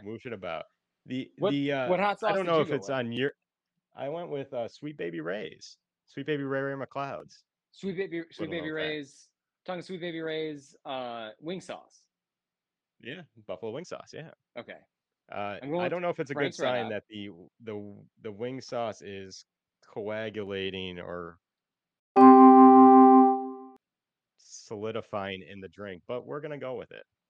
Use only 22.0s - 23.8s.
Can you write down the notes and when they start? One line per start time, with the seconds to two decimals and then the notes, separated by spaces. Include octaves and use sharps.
22.17 C4 G4 C6